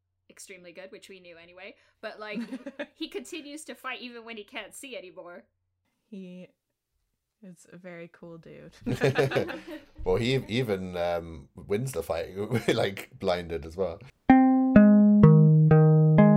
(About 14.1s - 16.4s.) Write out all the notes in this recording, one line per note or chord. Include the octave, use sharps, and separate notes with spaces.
C4
G#3
D#3
D#3
G#3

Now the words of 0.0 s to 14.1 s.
extremely good, which we knew anyway, but like he continues to fight even when he can't see anymore. He is a very cool dude. well, he even um, wins the fight like blinded as well.